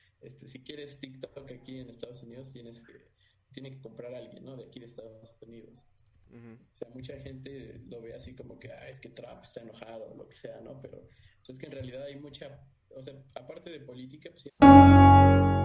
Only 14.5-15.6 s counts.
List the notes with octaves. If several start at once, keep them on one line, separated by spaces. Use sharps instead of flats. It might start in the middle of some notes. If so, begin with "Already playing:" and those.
F#1 C#4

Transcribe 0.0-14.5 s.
Este, si quieres TikTok aquí en Estados Unidos tienes que tiene que comprar a alguien, ¿no? De aquí de Estados Unidos. O sea, mucha gente lo ve así como que, ah, es que Trump está enojado, o lo que sea, ¿no? Pero pues, es que en realidad hay mucha, o sea, aparte de política, pues sí